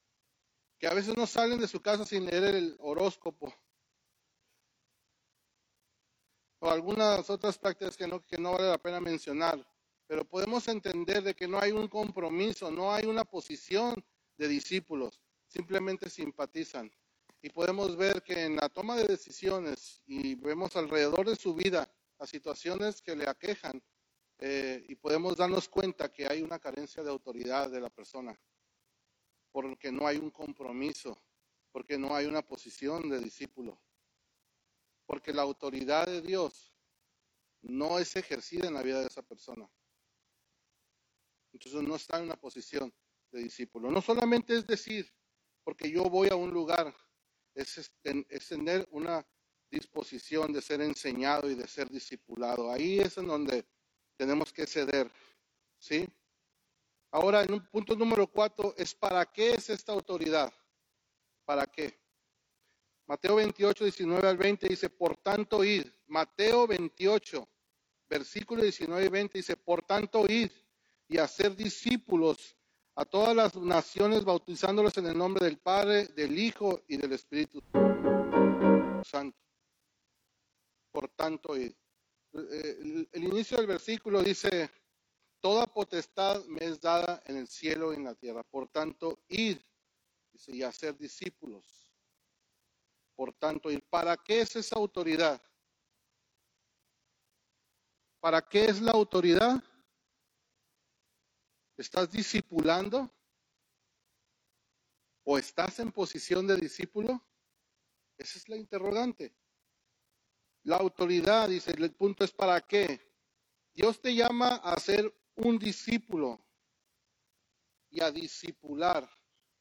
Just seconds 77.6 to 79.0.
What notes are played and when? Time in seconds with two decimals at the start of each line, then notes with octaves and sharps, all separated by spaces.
77.74 A#2 G3 C#4 G#4 C#5
78.03 A#2 G3 C#4 G#4 C#5
78.31 G3 C4 D#4 A#4 C#5
78.61 G3 C4 D#4 A#4 C#5